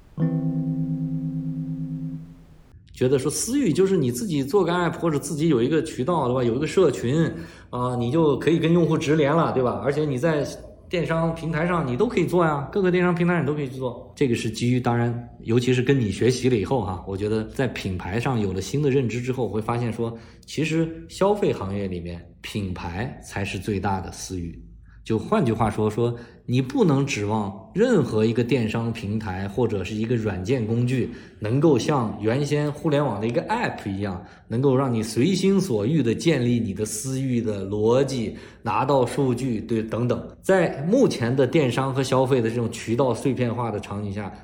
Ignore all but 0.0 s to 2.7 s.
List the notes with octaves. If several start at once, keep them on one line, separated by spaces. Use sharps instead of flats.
D#3 E3 C4